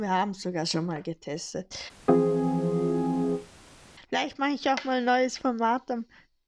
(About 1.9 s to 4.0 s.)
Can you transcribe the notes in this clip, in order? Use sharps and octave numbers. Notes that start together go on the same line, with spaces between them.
E3 F3 C4 G#4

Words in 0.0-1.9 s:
wir haben es sogar schon mal getestet.